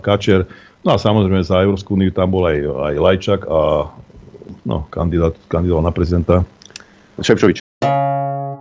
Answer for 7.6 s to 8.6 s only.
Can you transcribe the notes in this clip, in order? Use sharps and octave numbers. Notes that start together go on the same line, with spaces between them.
C#3